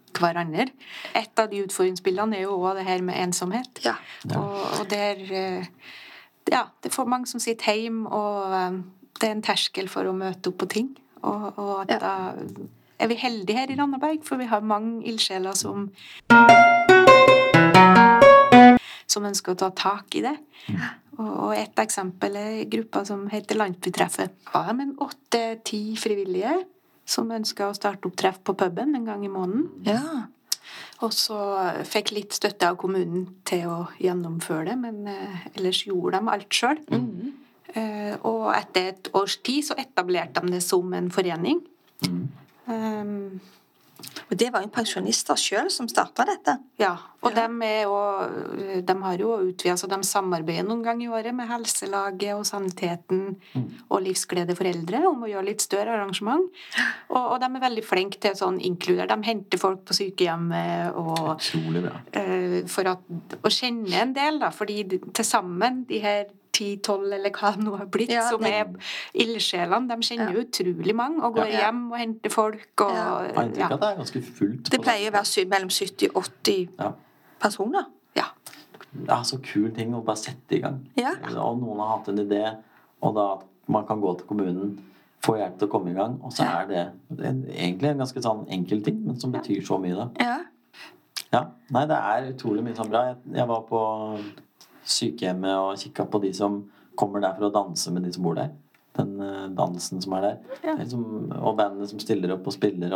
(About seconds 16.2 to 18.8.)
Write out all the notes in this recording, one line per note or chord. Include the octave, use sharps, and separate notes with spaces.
A#3
F5
F#4
C5
C5
E3
F#3
A#3
C#5
B3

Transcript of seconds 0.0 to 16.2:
hverandre. Et av de utfordringsbildene er jo òg det her med ensomhet. Ja. Ja. Og, og der eh, Ja, det er for mange som sitter hjemme, og eh, det er en terskel for å møte opp på ting. Og, og at Ja. da er vi heldige her i Randaberg, for vi har mange ildsjeler som,